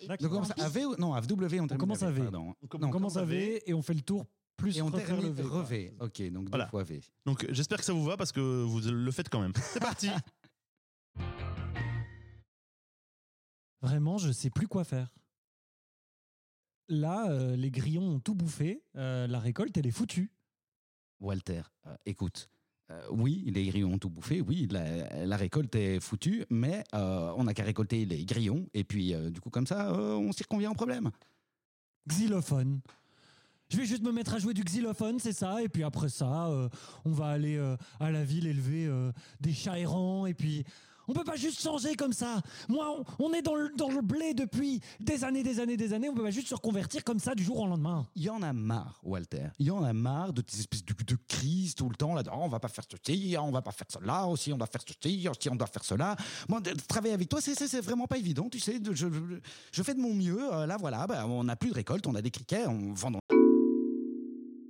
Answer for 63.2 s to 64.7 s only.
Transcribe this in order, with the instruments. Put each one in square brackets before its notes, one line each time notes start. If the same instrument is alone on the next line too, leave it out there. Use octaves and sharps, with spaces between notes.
[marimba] B3 C#4 E4 F#4 A4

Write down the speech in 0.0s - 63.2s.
Donc on commence à V ou non à W on, commence à V. pardon. On Non, On commence à V et on fait le tour plus et on termine le V. rev. Ok, donc Voilà. deux fois V. Donc j'espère que ça vous va parce que vous le faites quand même. C'est parti Vraiment, je sais plus quoi faire. Là, euh, les grillons ont tout bouffé. euh, la récolte, elle est foutue. Walter, euh, écoute, Euh, oui, les grillons ont tout bouffé. Oui, la, récolte est foutue, mais euh, on n'a qu'à récolter les grillons. Et puis, euh, du coup, comme ça, on circonvient au problème. Xylophone. Je vais juste me mettre à jouer du xylophone, c'est ça. Et puis après ça, on va aller à la ville élever des chats errants. Et puis, on peut pas juste changer comme ça. Moi, on, on est dans le, dans le blé depuis des années, des années, des années. On peut pas juste se reconvertir comme ça du jour au lendemain. Il y en a marre, Walter. Il y en a marre de ces espèces de, de crises tout le temps. Là, Oh, on va pas faire ceci, on va pas faire cela, aussi on doit faire ceci, aussi on doit faire cela. Moi, de, de travailler avec toi, c'est- vraiment pas évident, tu sais. je, je- fais de mon mieux. Euh, là, voilà, bah, on n'a plus de récolte, on a des criquets, on vendons